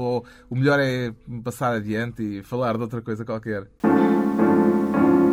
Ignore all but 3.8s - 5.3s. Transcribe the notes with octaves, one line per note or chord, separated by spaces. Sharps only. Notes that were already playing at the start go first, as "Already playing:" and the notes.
G#2 F3 A3 C#4
G#2 F3 A3 C#4
G#2 F3 A3 C#4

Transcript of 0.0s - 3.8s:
Ou o melhor é passar adiante e falar de outra coisa qualquer?